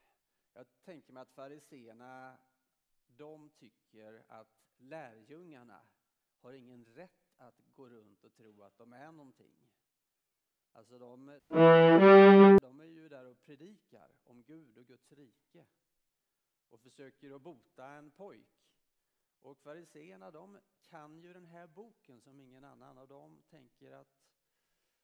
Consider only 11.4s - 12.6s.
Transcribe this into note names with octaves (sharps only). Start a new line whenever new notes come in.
E3
G3